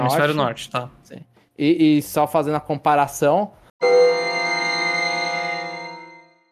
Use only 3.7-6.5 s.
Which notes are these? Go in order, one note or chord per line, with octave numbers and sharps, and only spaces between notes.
E3 F3 G4 B4 G5 A#5 C7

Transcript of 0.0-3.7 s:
Hemisfério Norte, tá. E, e só fazendo a comparação,